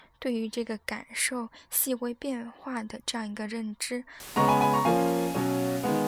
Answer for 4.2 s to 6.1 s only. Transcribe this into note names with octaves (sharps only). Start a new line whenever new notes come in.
C#3 G#3 B3 A#5 C#6
G#5 B5
G#5 B5
A#5 C#6
F3 A#3 C#4 F5 G#5
B2 F#3 C#4
D#3 G#3 B3